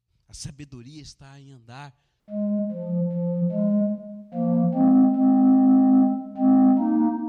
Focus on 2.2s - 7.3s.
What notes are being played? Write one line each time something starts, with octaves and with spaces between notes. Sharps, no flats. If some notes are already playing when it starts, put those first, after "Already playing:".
G#3
F3
F3
G#3
F3 A#3
G#3 C4
G#3 C4
G#3 C4
A#3 D#4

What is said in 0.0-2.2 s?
a sabedoria está em andar